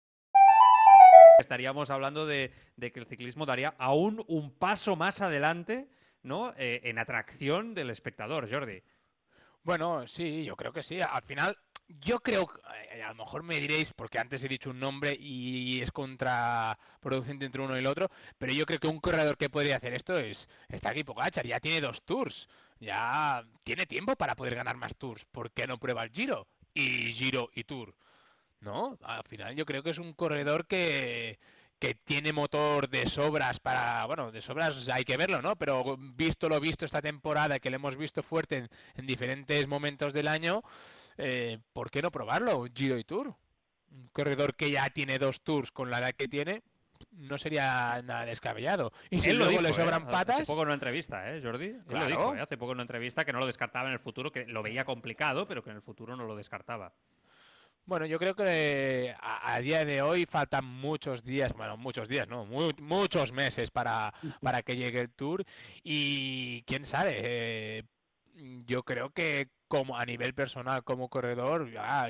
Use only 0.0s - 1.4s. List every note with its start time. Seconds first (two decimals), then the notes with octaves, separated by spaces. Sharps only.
0.35 G5
0.48 A5
0.60 B5
0.73 A5
0.87 G5
1.00 F#5
1.13 E5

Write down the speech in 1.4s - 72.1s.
estaríamos hablando de, que el ciclismo daría aún un paso más adelante, ¿no? Eh, en atracción del espectador, Jordi. Bueno, sí, yo creo que sí. Al final, yo creo, eh, a lo mejor me diréis, porque antes he dicho un nombre y es contraproducente entre uno y el otro, pero yo creo que un corredor que podría hacer esto es está aquí Pogachar, ya tiene dos tours, ya tiene tiempo para poder ganar más tours. ¿Por qué no prueba el Giro? Y Giro y Tour. ¿No? Al final yo creo que es un corredor que, que tiene motor de sobras para, bueno, de sobras hay que verlo, ¿no? Pero visto lo visto esta temporada, que lo hemos visto fuerte en diferentes momentos del año, eh, ¿por qué no probarlo? Giro y Tour. Un corredor que ya tiene dos tours con la edad que tiene, no sería nada descabellado. Y si luego le sobran ¿eh? patas. Hace poco en una entrevista, ¿eh, Jordi? Él lo dijo, ¿eh? Hace poco en una entrevista que no lo descartaba en el futuro, que lo veía complicado, pero que en el futuro no lo descartaba. Bueno, yo creo que a, día de hoy faltan muchos días, bueno, muchos días, ¿no? muchos meses para, para que llegue el tour. Y quién sabe, eh, yo creo que como a nivel personal como corredor, a